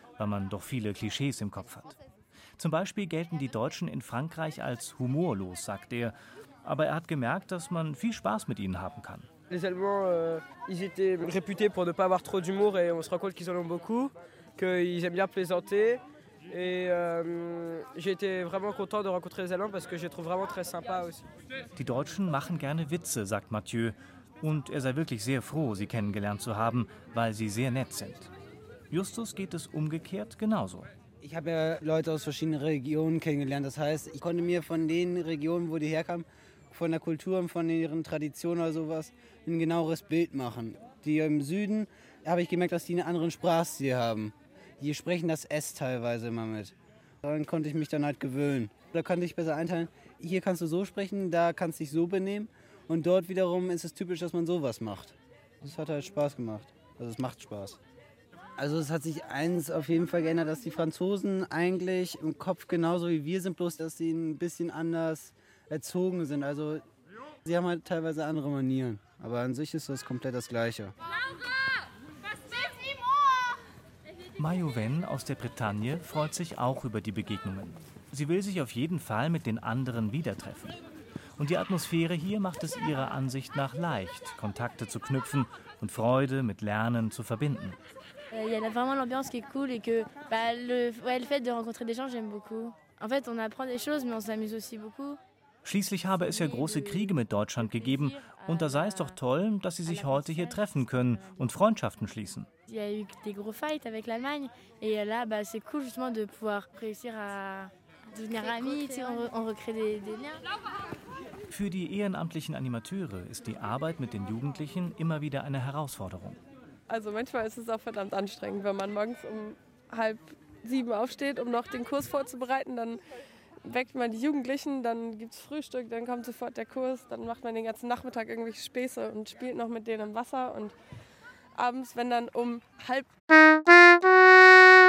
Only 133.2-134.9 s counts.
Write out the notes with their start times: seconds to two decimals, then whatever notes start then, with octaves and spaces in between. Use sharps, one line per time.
133.31 D#4
133.68 F4
134.04 F#4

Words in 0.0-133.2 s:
weil man doch viele Klischees im Kopf hat. Zum Beispiel gelten die Deutschen in Frankreich als humorlos, sagt er. Aber er hat gemerkt, dass man viel Spaß mit ihnen haben kann. Les Allemands, euh, ils étaient réputés pour ne pas avoir trop d'humour et on se rend compte qu'ils en ont beaucoup, qu'ils aiment bien plaisanter. Et euh, j'ai été vraiment content de rencontrer les Allemands parce que je les trouve vraiment très sympas aussi. Die Deutschen machen gerne Witze, sagt Mathieu. Und er sei wirklich sehr froh, sie kennengelernt zu haben, weil sie sehr nett sind. Justus geht es umgekehrt genauso. Ich habe ja Leute aus verschiedenen Regionen kennengelernt. Das heißt, ich konnte mir von den Regionen, wo die herkamen, von der Kultur und von ihren Traditionen oder sowas ein genaueres Bild machen. Die im Süden habe ich gemerkt, dass die einen anderen Sprachstil haben. Die sprechen das S teilweise immer mit. Daran konnte ich mich dann halt gewöhnen. Da konnte ich besser einteilen, hier kannst du so sprechen, da kannst du dich so benehmen. Und dort wiederum ist es typisch, dass man sowas macht. Das hat halt Spaß gemacht. Also es macht Spaß. Also es hat sich eins auf jeden Fall geändert, dass die Franzosen eigentlich im Kopf genauso wie wir sind, bloß dass sie ein bisschen anders erzogen sind. Also sie haben halt teilweise andere Manieren. Aber an sich ist das komplett das Gleiche. Mayowen aus der Bretagne freut sich auch über die Begegnungen. Sie will sich auf jeden Fall mit den anderen wieder treffen. Und die Atmosphäre hier macht es ihrer Ansicht nach leicht, Kontakte zu knüpfen und Freude mit Lernen zu verbinden. Il y a vraiment l'ambiance qui est cool et que bah, le, ouais, le fait de rencontrer des gens, j'aime beaucoup. En fait, on apprend des choses, mais on s'amuse aussi beaucoup. Schließlich habe es ja große Kriege mit Deutschland gegeben und da sei es doch toll, dass sie sich heute hier treffen können und Freundschaften schließen. Für die ehrenamtlichen Animateure ist die Arbeit mit den Jugendlichen immer wieder eine Herausforderung. Also manchmal ist es auch verdammt anstrengend, wenn man morgens um halb sieben aufsteht, um noch den Kurs vorzubereiten. Dann weckt man die Jugendlichen, dann gibt es Frühstück, dann kommt sofort der Kurs, dann macht man den ganzen Nachmittag irgendwelche Späße und spielt noch mit denen im Wasser. Und abends, wenn dann um halb